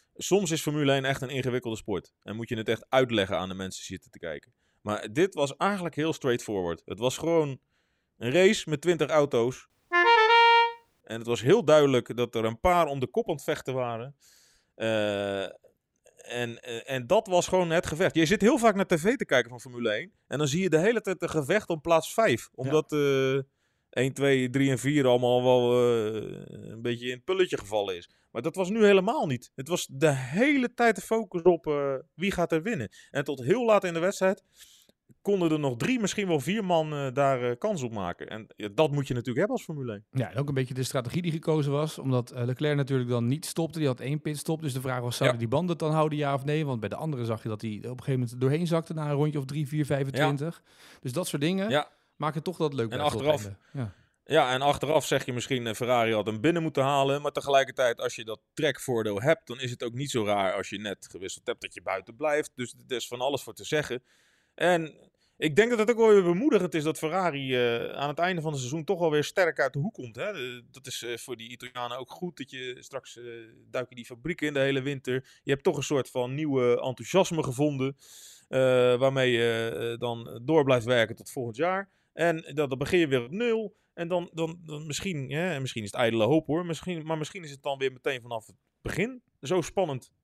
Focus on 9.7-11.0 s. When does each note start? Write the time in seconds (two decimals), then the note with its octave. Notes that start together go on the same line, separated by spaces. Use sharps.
9.93 F4
10.05 A#4
10.17 A4
10.28 A#4